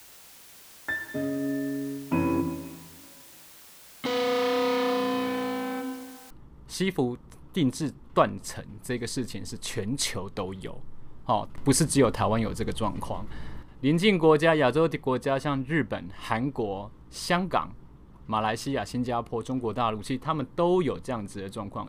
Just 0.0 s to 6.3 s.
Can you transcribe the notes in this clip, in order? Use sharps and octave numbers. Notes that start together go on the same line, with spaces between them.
A6
C#3 D#5
F1 C3 E3 C#4 B5 D#7
C4 B4